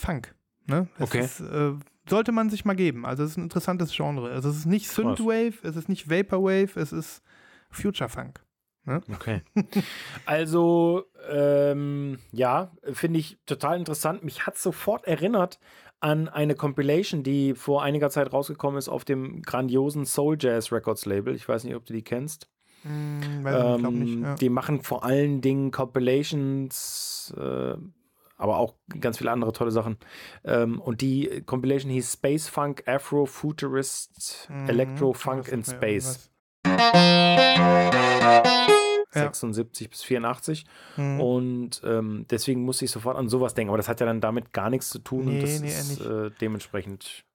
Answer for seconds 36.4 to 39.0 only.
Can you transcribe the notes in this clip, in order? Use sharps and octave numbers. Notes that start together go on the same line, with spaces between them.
F#2
A#3
F3
C4
F2
B2
A#2
B3
G#4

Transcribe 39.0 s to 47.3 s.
Ja. 76 bis 84. Mhm. Und ähm, deswegen musste ich sofort an sowas denken. Aber das hat ja dann damit gar nichts zu tun. Nee, und das nee, ist äh, dementsprechend